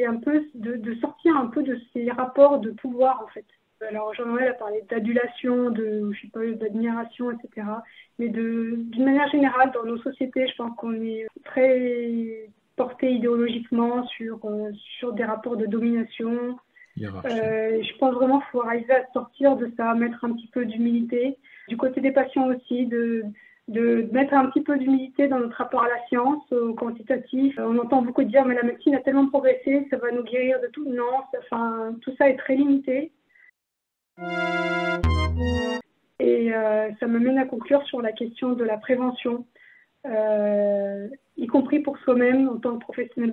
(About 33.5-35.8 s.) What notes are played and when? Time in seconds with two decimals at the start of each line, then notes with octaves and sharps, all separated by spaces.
34.19 F3 E4 F5
35.03 E2 B2 D#4 C6
35.38 A3 B3 A#5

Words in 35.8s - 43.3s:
Et euh, ça me mène à conclure sur la question de la prévention, euh, y compris pour soi-même en tant que professionnel